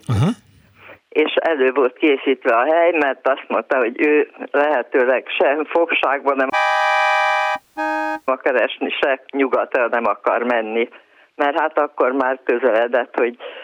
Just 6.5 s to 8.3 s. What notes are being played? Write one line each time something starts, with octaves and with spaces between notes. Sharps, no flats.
D#5 G5 G#5 B5 D6
D#4 G#5